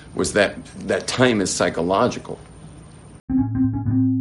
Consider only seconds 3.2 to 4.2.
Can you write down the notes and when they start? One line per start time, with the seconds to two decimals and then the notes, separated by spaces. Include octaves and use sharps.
3.30 C4
3.38 A2 C#4
3.55 C4
3.62 A2
3.73 C#4
3.85 A2 B3
3.91 C4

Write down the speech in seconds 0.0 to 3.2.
was that that time is psychological.